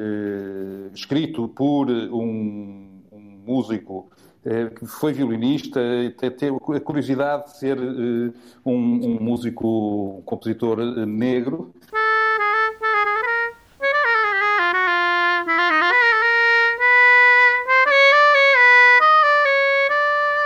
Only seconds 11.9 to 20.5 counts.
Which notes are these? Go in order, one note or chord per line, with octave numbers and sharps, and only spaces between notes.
A4
G#4
A4
A4
G#4
G#4
A4
B4
A#4
C#5
D5
A#4
A4
G#4
G4
G#4
F4
F#4
F4
E4
F4
D#4
F4
B4
A#4
A4
A#4
B4
C5
D5
C#5
D5
C#5
B4
D#5
D5
C#5
D5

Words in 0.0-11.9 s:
escrito por um, um músico eh, que foi violinista, teve a curiosidade de ser eh, um, um músico, um compositor eh, negro